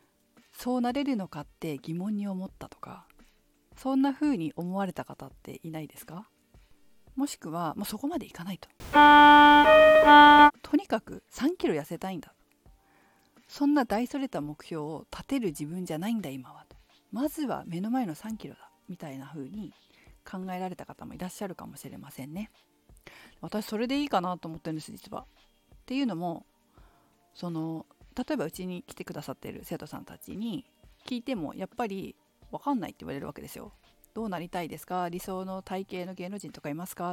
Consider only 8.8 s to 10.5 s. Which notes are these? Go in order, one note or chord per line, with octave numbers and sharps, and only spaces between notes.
D4
D#5
D4